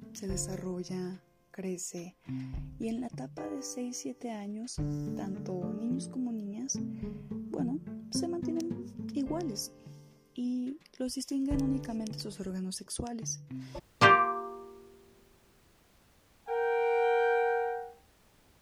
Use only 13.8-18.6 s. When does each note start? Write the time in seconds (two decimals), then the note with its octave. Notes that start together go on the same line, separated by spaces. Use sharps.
14.01 A#3 F4 G4
16.48 A#4 F#5 G5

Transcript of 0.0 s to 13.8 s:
se desarrolla, crece y en la etapa de 6-7 años, tanto niños como niñas, bueno, se mantienen iguales, y los distinguen únicamente sus órganos sexuales.